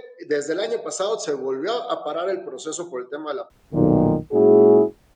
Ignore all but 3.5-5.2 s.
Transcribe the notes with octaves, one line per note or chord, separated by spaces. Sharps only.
B1 F2 A#2 D#3
A#2 G#3 C#4 E4 F#4 G#4